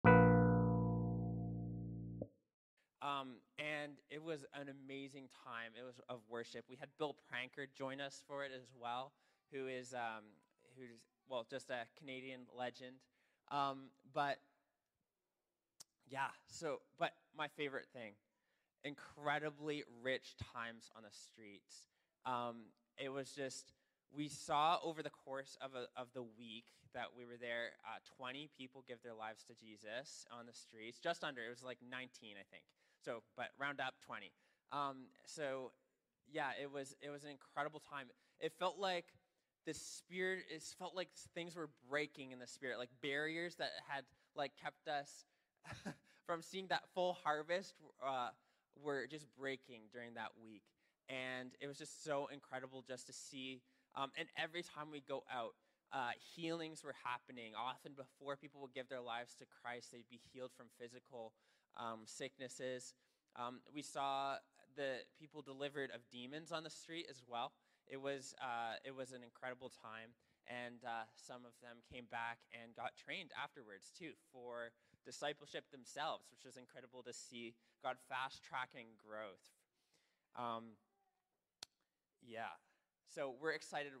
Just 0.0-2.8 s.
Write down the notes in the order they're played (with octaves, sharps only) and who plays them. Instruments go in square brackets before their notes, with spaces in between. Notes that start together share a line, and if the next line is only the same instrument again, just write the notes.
[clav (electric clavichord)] A#1 A#3 B4 F#5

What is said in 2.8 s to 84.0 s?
Um, and it was an amazing time. It was of worship. We had Bill Prankard join us for it as well, who is um, who's well just a Canadian legend. Um, but yeah, so but my favorite thing, incredibly rich times on the streets. Um, it was just we saw over the course of, a, of the week that we were there, uh, 20 people give their lives to Jesus on the streets, just under. It was like 19, I think. So, but round up 20. Um, so, yeah, it was it was an incredible time. It felt like the spirit. It felt like things were breaking in the spirit, like barriers that had like kept us from seeing that full harvest uh, were just breaking during that week, and it was just so incredible just to see. Um, and every time we go out, uh, healings were happening. Often before people would give their lives to Christ, they'd be healed from physical um, sicknesses. Um, we saw the people delivered of demons on the street as well. It was, uh, it was an incredible time, and uh, some of them came back and got trained afterwards too for discipleship themselves, which is incredible to see God fast tracking growth. Um, yeah, so we're excited.